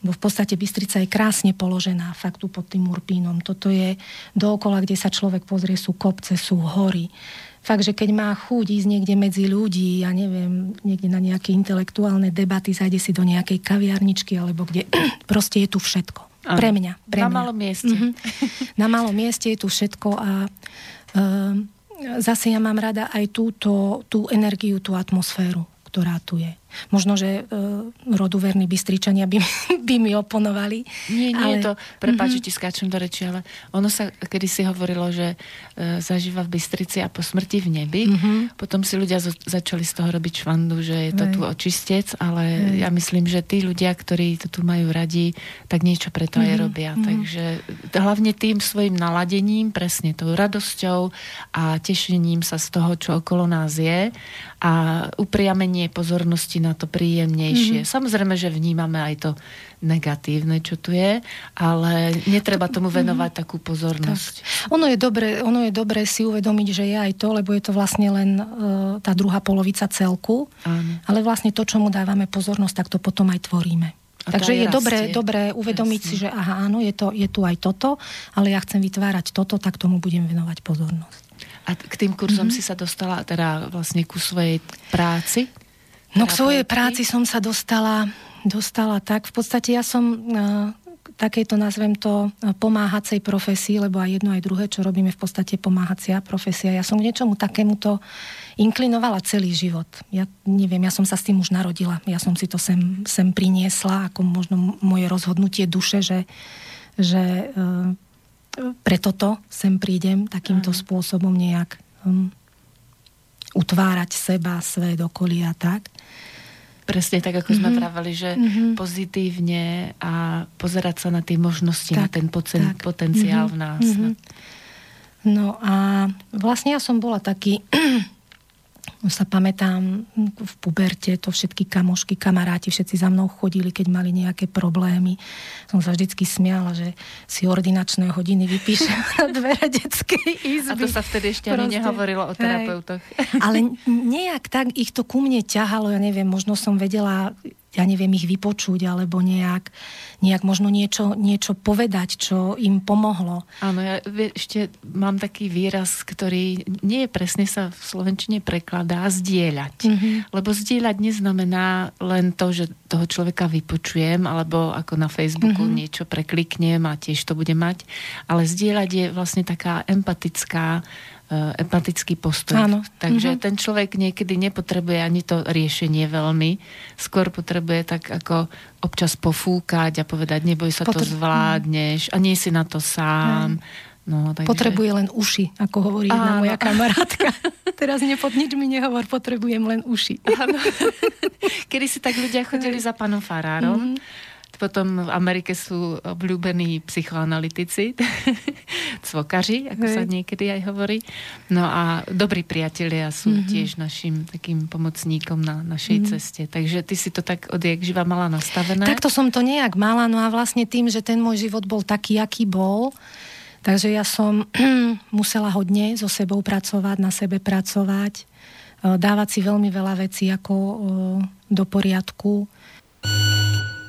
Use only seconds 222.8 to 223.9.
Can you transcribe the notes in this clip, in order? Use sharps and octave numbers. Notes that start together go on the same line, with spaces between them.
G#2 F#6